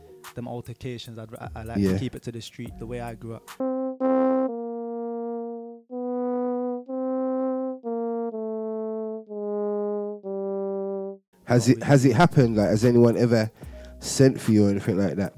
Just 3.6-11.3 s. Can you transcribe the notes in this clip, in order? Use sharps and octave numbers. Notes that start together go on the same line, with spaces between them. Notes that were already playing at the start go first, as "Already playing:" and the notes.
Already playing: C4
C4
A#3
B3
C4
A#3
A3
G#3
G3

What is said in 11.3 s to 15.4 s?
Has it has it happened? Like, has anyone ever sent for you or anything like that?